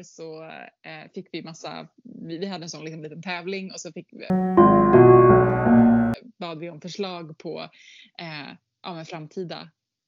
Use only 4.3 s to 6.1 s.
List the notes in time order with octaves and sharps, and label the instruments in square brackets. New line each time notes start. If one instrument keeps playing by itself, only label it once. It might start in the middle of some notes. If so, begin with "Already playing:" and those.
Already playing: [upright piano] F#3
[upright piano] G#1 [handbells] F4
[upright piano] B2 [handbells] F#4
[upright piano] B1
A#2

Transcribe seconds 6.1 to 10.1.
bad vi om förslag på eh, ja, framtida